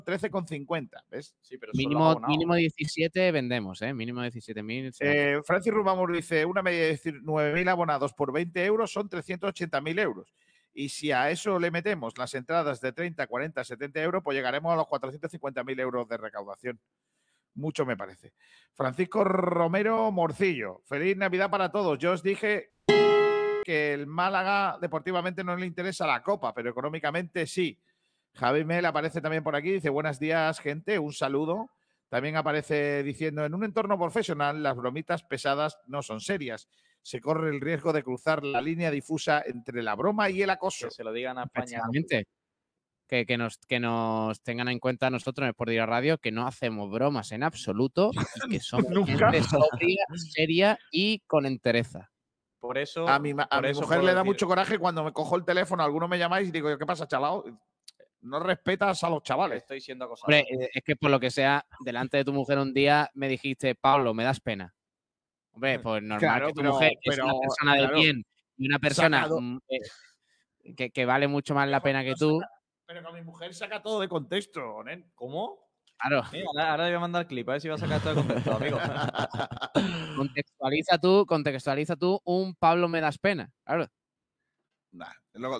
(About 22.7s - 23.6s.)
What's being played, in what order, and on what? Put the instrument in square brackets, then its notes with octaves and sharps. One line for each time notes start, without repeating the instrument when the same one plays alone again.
[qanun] G#4 E5 C6